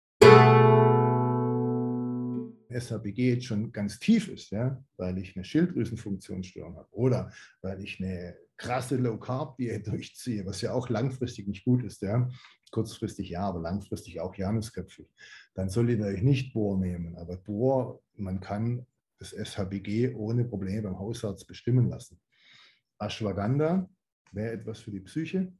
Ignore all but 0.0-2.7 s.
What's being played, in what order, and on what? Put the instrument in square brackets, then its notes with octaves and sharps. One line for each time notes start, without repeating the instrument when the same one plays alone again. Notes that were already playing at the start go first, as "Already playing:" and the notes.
[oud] B2 A3 G#4